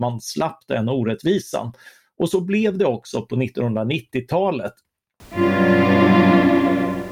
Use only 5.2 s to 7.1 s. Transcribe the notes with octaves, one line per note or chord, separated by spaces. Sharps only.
G2 B2 F#3 C#4 D4 F4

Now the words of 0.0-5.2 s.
man slapp den orättvisan. Och så blev det också på 1990-talet.